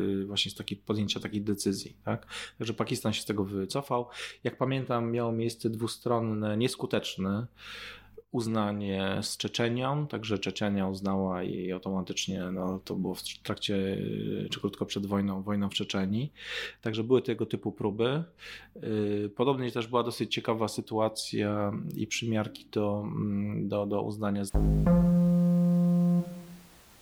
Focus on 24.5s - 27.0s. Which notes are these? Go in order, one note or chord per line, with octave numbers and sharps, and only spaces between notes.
G#1
F3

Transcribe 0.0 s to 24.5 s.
właśnie z takiej podjęcia takiej decyzji. Tak? Także Pakistan się z tego wycofał. Jak pamiętam, miało miejsce dwustronne, nieskuteczne uznanie z Czeczenią, także Czeczenia uznała i automatycznie no, to było w trakcie, czy krótko przed wojną, wojną w Czeczenii. Także były tego typu próby. Y, podobnie też była dosyć ciekawa sytuacja i przymiarki do, mm, do, do uznania ze